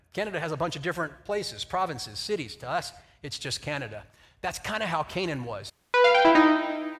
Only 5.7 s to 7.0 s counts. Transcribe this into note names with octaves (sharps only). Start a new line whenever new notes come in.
B4
F5
G5
E4
D#4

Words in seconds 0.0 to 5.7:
Canada has a bunch of different places, provinces, cities. To us, it's just Canada. That's kind of how Canaan was.